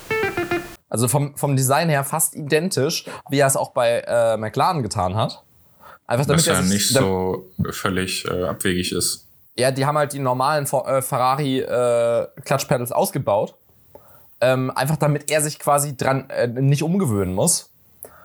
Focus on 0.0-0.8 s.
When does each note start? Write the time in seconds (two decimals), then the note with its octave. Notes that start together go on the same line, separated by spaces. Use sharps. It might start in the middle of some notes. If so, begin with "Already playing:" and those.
0.11 A4
0.23 G4
0.37 F4
0.51 F4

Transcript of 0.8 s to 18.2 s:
Also vom vom Design her fast identisch, wie er es auch bei äh, McLaren getan hat. Einfach damit Was ja nicht so völlig äh, abwegig ist. Ja, die haben halt die normalen äh, Ferrari äh, Clutch ausgebaut. Ähm, einfach damit er sich quasi dran äh, nicht umgewöhnen muss.